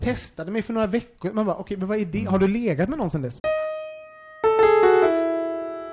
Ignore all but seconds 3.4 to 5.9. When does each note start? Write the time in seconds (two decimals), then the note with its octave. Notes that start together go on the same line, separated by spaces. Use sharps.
3.44 D#5
4.44 A4
4.59 A4
4.63 G#4
4.83 F#4
5.02 E4